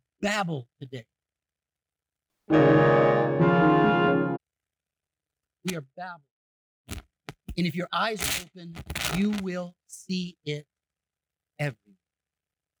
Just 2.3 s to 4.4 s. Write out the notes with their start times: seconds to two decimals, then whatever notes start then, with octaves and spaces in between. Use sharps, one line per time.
2.50 A#2 D#3 G#3 D#4 C#5
2.59 C#3
2.69 D#3
3.39 C#3 F3 A#3 F4
3.61 D#3
3.84 G#3
4.06 C#4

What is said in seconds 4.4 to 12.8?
We are Babel. And if your eyes are open, you will see it everywhere.